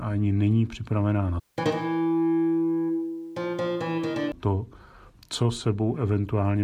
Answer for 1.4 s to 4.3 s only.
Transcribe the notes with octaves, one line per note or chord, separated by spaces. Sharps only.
E3
D#3
E3
F3
F3
E3
D#3
D3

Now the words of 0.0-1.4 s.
ani není připravená na